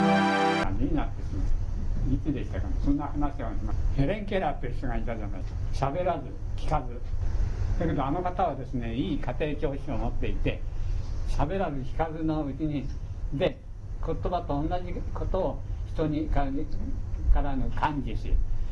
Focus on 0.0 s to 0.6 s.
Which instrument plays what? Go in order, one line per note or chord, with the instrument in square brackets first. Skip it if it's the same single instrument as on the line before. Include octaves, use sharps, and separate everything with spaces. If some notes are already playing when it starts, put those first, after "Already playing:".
Already playing: [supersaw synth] G2 E3 G3 G5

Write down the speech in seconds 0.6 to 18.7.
じになってしまういつでしたかそんな話をしますヘレン・ケラーという人がいたじゃないですか。喋らず聞かず。だけどあの方はですねいい家庭教師を持っていて喋らず聞かずのうちにで言葉と同じことを人にからの感じし